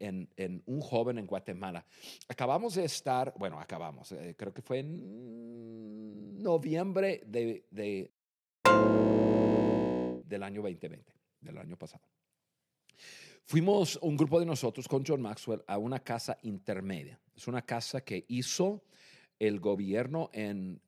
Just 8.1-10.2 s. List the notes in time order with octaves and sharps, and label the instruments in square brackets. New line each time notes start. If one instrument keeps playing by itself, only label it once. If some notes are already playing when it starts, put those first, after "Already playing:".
[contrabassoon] B1 [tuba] A2 [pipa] C5 F5